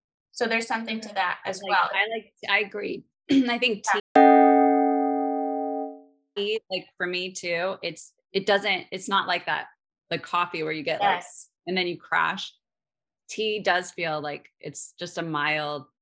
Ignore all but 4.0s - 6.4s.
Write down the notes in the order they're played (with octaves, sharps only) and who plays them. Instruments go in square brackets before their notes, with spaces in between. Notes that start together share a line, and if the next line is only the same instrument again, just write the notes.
[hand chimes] C#4 A4 D#5 F#5 G5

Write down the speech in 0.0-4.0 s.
So there's something to mm-hmm. that as like, well. I like I agree. I think yeah.